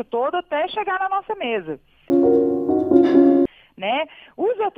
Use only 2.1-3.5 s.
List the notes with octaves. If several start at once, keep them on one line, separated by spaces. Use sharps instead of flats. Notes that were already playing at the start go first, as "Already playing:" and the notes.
Already playing: C#4 F4
F#4 A#4
D#4 F#4
C#4 F4
F#4
C#4 F4